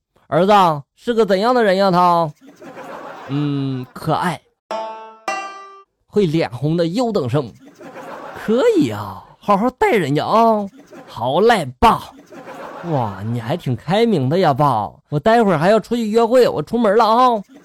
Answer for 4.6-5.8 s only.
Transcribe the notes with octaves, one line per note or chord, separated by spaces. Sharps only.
A3
G4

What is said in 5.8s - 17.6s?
会脸红的优等生，可以啊，好好带人家啊。好嘞，爸。哇，你还挺开明的呀，爸。我待会儿还要出去约会，我出门了啊。